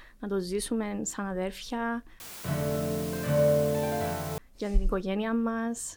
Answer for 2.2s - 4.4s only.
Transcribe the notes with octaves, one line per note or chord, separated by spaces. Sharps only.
F1 F2 D3 A3 E5
C5
F1 F2 D3 A3 D5
A5
G5
F5
F2 E3 A3 E5